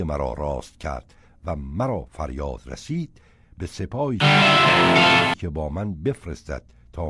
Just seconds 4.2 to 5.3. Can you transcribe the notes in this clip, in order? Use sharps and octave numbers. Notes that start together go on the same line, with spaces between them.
D3 G3
F4 E5
F2 C3
A4 F5